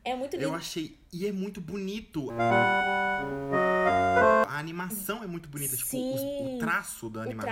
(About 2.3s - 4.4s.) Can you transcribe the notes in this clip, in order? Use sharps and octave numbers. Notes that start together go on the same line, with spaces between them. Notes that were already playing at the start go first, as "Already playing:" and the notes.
Already playing: A#2
F5
G3 F#5
G3
C#3
F#3 D#5
F#2 F5
B4
A3 C5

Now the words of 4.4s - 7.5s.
A animação é muito bonita. Tipo, Sim. o, o traço da O animação.